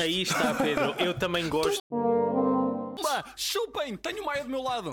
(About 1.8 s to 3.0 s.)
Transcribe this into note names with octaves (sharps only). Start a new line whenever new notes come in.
G2 D3 A#3
C4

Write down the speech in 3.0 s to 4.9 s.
Tumba! Chupem! Tenho o Maia do meu lado!